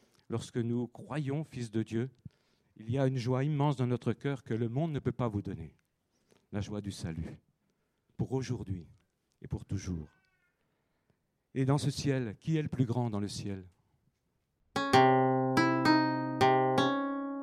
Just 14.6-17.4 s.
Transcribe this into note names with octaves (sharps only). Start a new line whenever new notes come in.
C#4
C3
E4
D#4
C3
C#4